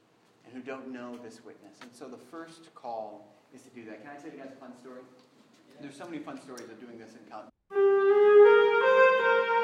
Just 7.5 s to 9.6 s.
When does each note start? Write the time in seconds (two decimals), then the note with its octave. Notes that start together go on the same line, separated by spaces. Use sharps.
7.73 G4
8.10 G#4
8.47 A#4
8.84 C5
9.22 A#4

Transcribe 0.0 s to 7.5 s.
and who don't know this witness. And so the first call is to do that. Can I tell you guys a fun story? There's so many fun stories of doing this in college.